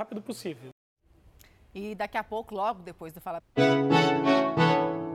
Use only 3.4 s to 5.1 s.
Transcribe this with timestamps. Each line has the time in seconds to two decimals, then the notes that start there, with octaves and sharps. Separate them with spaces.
3.57 C#3 B3 E4 B4 F#5
3.90 E3 C#4 A4 F#5 A5
4.24 A3 C#4 F#4
4.57 E3 B3 A4 C#5 F#5